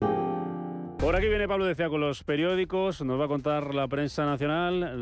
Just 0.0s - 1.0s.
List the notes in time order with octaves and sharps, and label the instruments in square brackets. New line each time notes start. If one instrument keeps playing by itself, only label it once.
[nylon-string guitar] F2 D3 A#3 G4 G#4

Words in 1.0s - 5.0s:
Por aquí viene Pablo Decía con los periódicos, nos va a contar la prensa nacional,